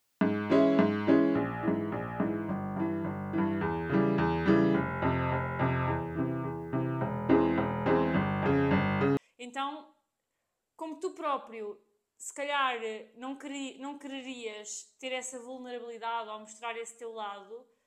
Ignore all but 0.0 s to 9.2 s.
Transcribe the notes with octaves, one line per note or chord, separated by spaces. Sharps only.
G#2
E3 G#3 C#4 E4
G#2
E3 G#3 C#4 E4
A#1
G#2 E3
A#1
G#2 E3
G1
G2 E3
G1
G2 E3
E2
C#3 E3 G3
E2
C#3 E3 G3
F1
F2 C3
F1
F2 C3
E2
C3 E3
E2
C3 E3
E1
E2 E3 G#3 C4
E1
E2 E3 G#3 C4
G1
F2 C#3
G1
C#3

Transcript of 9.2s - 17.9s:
Então, como tu próprio, se calhar não, queri, não quererias ter essa vulnerabilidade ou mostrar esse teu lado